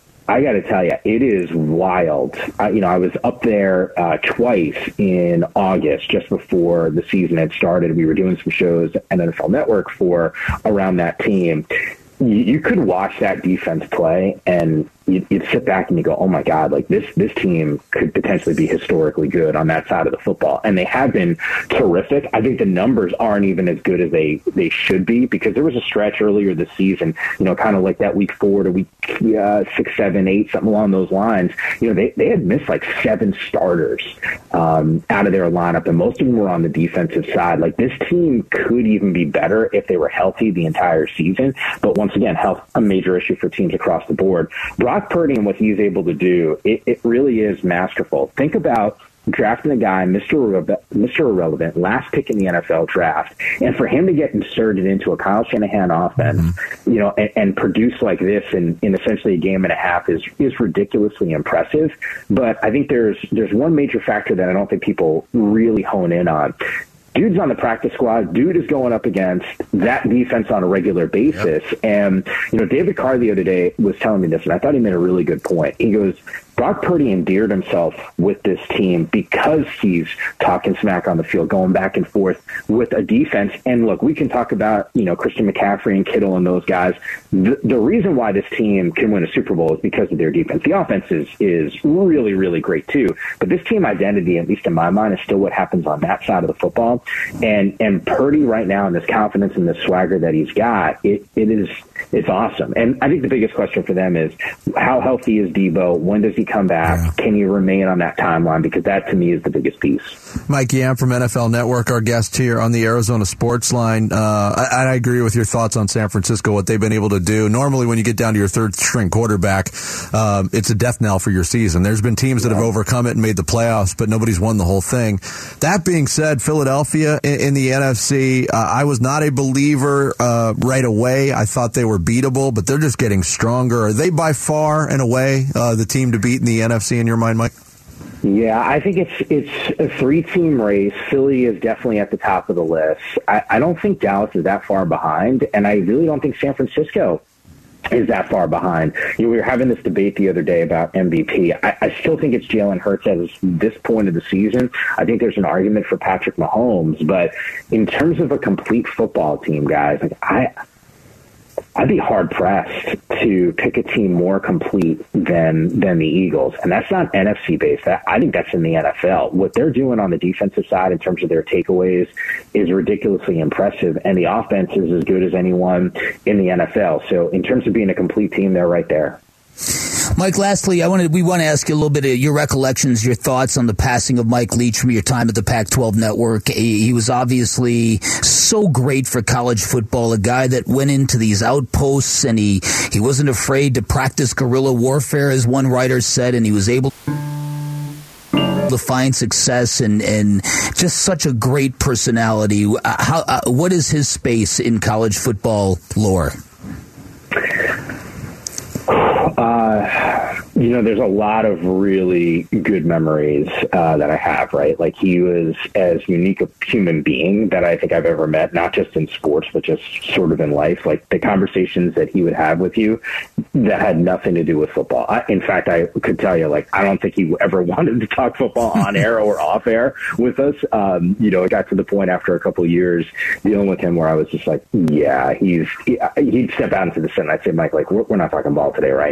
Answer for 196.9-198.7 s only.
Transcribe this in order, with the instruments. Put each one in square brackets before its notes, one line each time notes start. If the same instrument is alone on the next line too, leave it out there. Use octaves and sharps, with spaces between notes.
[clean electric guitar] D3
[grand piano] F#1 F7 [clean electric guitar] D4 E4 G4
[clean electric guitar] G3 G#4 D5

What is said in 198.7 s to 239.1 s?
to find success and and just such a great personality. Uh, how uh, what is his space in college football lore? Uh, you know, there's a lot of really good memories uh, that I have, right? Like he was as unique a human being that I think I've ever met, not just in sports, but just sort of in life. Like the conversations that he would have with you that had nothing to do with football. I, in fact, I could tell you, like, I don't think he ever wanted to talk football on air or off air with us. Um, you know, it got to the point after a couple years dealing with him where I was just like, yeah, he's, he, would step out into the and I'd say, Mike, like, we're, we're not talking ball today, right?